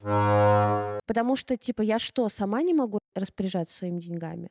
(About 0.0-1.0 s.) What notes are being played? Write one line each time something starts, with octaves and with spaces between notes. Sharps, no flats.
G#2